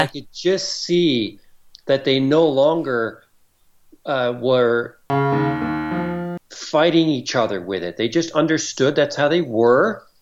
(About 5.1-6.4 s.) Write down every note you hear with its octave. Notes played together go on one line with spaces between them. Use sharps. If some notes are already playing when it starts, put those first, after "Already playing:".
Already playing: C#3 F5
D#2
D#2
F3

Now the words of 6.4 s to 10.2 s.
fighting each other with it. They just understood that's how they were.